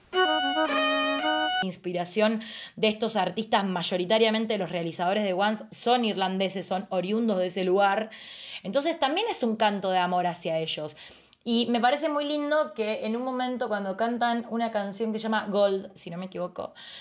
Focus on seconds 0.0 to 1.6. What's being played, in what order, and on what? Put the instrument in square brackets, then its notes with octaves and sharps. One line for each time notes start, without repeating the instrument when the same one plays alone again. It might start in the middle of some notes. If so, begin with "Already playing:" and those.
[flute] F#4 [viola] F#5
[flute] D#4
C#4
D#4
[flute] C#4 [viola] D#5
[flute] D#4 [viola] F#5